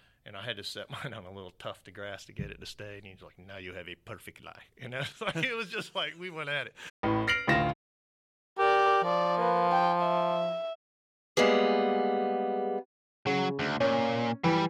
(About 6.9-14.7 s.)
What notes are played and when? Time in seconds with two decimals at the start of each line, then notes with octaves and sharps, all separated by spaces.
7.03 A1 A2
7.27 F6 A#6 C7 D7 F7 F#7
7.47 A1 D2 F4 A#6 E7
8.58 G4 A#4 D5
9.03 F3 D5
9.37 A#3 B4
9.72 G5
10.02 E5
11.37 G3 G#3 A#3 B3 G#4
13.27 C#3 F#3
13.59 D2
13.80 A#2 C#4
14.44 E3 G3